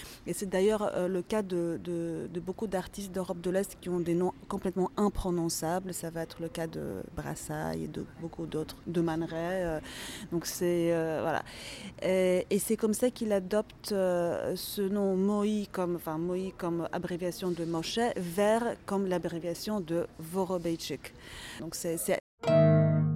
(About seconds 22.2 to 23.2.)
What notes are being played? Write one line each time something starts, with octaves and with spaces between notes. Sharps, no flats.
G#2 D#3 A#3 A#4 E5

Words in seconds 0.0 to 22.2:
Et c'est d'ailleurs le cas de, de, beaucoup d'artistes d'Europe de l'Est qui ont des noms complètement imprononçables. Ça va être le cas de Brassailles et de beaucoup d'autres, de Man donc c'est euh, voilà. Et, c'est comme ça qu'il adopte euh, ce nom Moï comme, enfin Moï comme abréviation de Moshe vers comme l'abréviation de Vorobeychik. Donc c'est